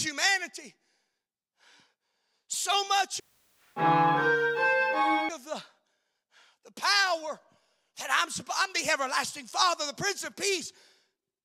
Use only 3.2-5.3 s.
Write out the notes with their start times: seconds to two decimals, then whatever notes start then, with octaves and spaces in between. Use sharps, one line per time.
3.76 D3 E3 G#5
4.16 A#4 G6
4.55 C5 A5 G6
4.93 D#4 G#5 C#6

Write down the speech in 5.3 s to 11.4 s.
of the, the power that I'm, I'm the everlasting Father, the Prince of Peace.